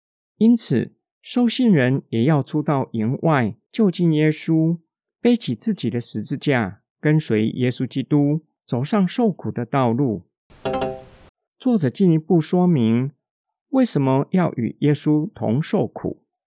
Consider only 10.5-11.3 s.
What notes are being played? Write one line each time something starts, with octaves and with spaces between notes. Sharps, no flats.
C3
C4
C3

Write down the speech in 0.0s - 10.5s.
因此，收信人也要出到营外就近耶稣。背起自己的十字架，跟随耶稣基督走上受苦的道路。